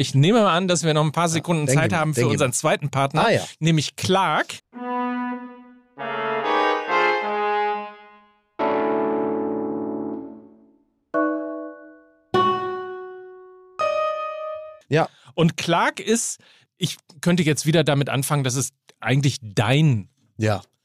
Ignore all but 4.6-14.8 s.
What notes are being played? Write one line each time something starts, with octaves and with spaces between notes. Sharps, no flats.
B3
C#3 A3 A#3
D#4 G4 G#4 A#4 B4 C#5
D3 A3 F4 G#4 C5
G#3
A3 C#4 D4 E4 F#4 A4
D#4 B4 D5 E5 C#6 F#6
F#4
D5 D#5 D#6